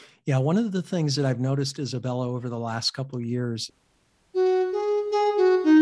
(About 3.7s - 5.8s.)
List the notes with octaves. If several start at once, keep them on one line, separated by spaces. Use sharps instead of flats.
F#4
G#4
G#4
F#4
D#4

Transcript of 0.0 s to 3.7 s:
yeah, one of the things that I've noticed, Isabella, over the last couple of years